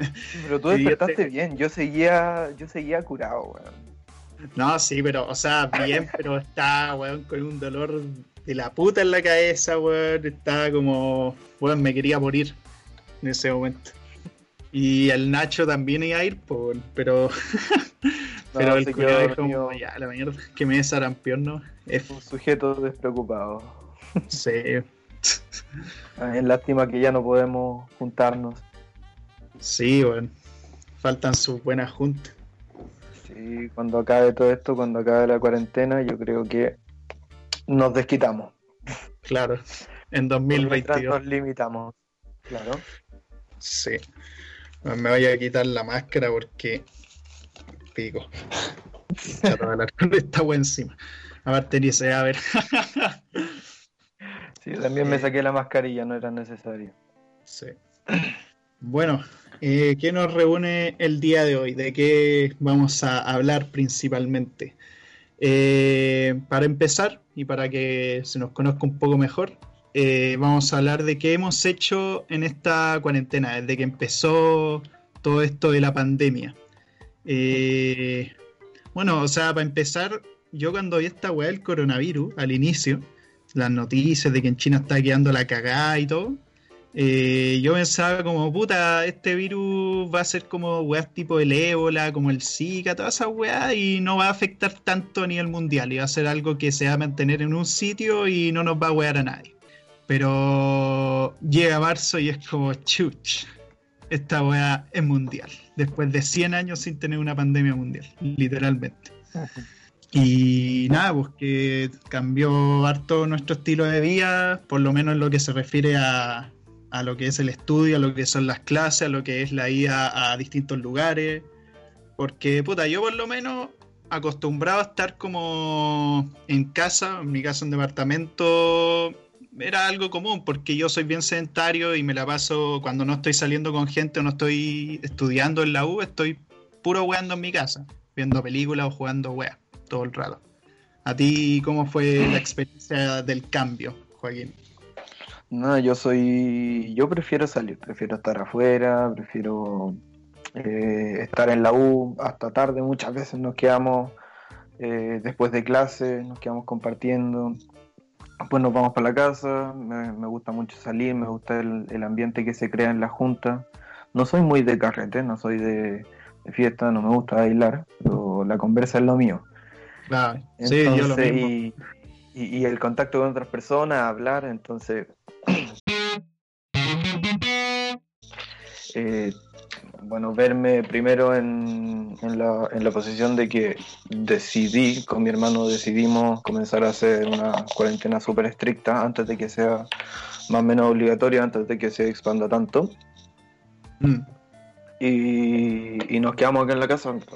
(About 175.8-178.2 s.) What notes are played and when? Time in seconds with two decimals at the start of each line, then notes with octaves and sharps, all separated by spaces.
175.88 G#3
176.75 C#3
176.85 D#3
177.05 F#3
177.24 G#3
177.42 B3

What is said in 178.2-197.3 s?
eh, bueno, verme primero en, la, posición de que decidí, con mi hermano decidimos comenzar a hacer una cuarentena súper estricta antes de que sea más o menos obligatoria, antes de que se expanda tanto. Mm. Y, nos quedamos acá en la casa,